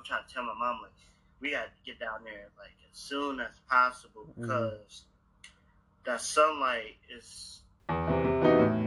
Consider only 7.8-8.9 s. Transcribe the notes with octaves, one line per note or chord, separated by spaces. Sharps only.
E2
C3 E3
C3
E3 B3 D#4 F#4
A2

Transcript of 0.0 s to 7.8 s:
was trying to tell my mom like, we got to get down there like as soon as possible mm-hmm. because that sunlight is